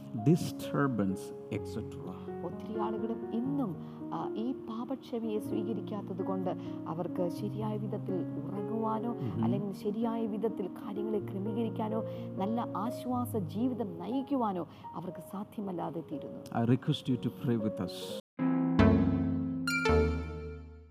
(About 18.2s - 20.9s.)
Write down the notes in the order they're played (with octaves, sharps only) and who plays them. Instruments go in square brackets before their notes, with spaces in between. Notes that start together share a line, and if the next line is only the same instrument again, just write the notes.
[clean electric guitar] E3 C4
[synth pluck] C#2 F#2 A3
F6 D7
D#2 A4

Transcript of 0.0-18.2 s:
disturbance etc. ഒത്തിരി ആളുകളും ഇന്നും ഈ പാപക്ഷമയെ സ്വീകരിക്കാത്തത് കൊണ്ട് അവർക്ക് ശരിയായ വിധത്തിൽ ഉറങ്ങുവാനോ അല്ലെങ്കിൽ ശരിയായ വിധത്തിൽ കാര്യങ്ങളെ ക്രമീകരിക്കാനോ നല്ല ആശ്വാസ ജീവിതം നയിക്കുവാനോ അവർക്ക് സാധ്യമല്ലാതെ തീരുന്നു I request you to pray with us.